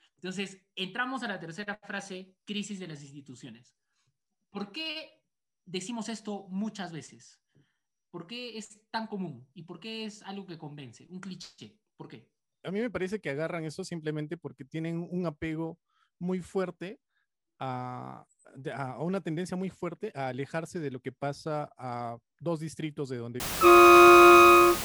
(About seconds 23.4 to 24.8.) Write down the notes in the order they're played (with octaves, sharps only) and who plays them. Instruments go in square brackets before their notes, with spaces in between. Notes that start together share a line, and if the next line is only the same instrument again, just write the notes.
[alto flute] F4 [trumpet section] C#5 D#6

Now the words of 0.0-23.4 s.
Entonces, entramos a la tercera frase, crisis de las instituciones. ¿Por qué decimos esto muchas veces? ¿Por qué es tan común? ¿Y por qué es algo que convence? Un cliché. ¿Por qué? A mí me parece que agarran eso simplemente porque tienen un apego muy fuerte a, una tendencia muy fuerte a alejarse de lo que pasa a dos distritos de donde